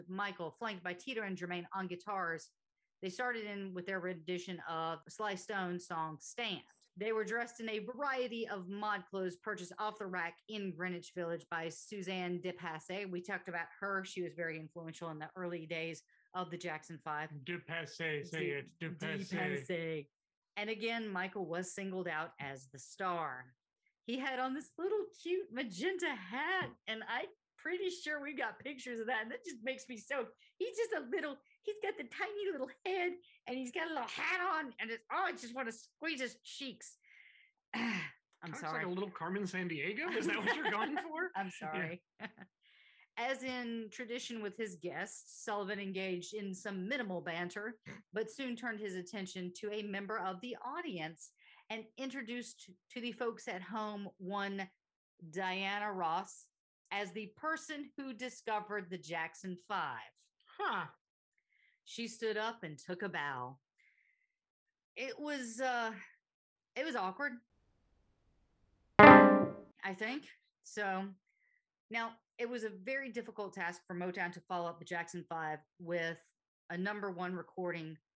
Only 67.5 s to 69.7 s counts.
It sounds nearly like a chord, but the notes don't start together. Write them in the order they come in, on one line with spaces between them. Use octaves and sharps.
G#3 D4 C4 G3